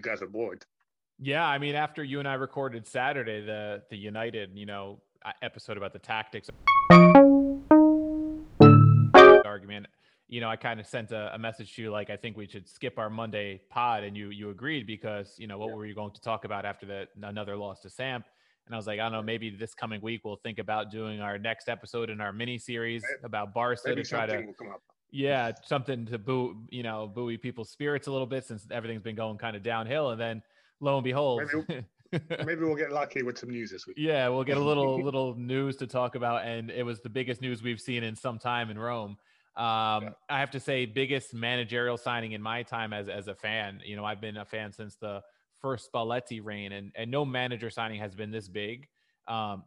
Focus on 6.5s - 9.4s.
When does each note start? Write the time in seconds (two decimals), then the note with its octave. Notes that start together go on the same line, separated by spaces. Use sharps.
6.67 C#6
6.90 F3 D#5 C#6 D7
7.15 C#4
7.71 D#4
8.60 A2 D3 E6
9.14 C#4 F#4 G#4 D#5 D6 G6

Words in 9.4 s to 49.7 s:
argument, you know, I kind of sent a, a, message to you like I think we should skip our Monday pod, and you you agreed because you know what yeah. were you going to talk about after the another loss to Samp? And I was like, I don't know, maybe this coming week we'll think about doing our next episode in our mini series about Barca maybe to try to yeah something to boo you know buoy people's spirits a little bit since everything's been going kind of downhill, and then lo and behold. Maybe, maybe we'll get lucky with some news this week. Yeah, we'll get a little little news to talk about, and it was the biggest news we've seen in some time in Rome. Um, yeah. I have to say, biggest managerial signing in my time as as a fan. You know, I've been a fan since the first Spalletti reign, and and no manager signing has been this big. Um,